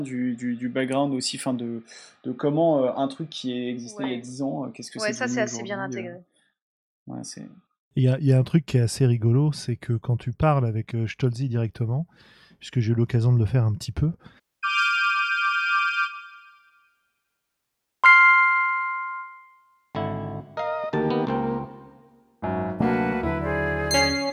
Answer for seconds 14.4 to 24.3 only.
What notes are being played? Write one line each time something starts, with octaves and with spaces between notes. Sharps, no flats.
D6 F6 G6 D#7
C6 F6 C7
G#1 D3 E4
A#4 D#5 F5
D2 D#3 A#3 G4 A5
B3
C#2 A#3 C4 G5
G#1 F#2
D2 C3 F#3 A#3 D4 F#4 B4 A5
D#2 D3 F#3 E4 B4
G#4 C5 D5
C#4 C7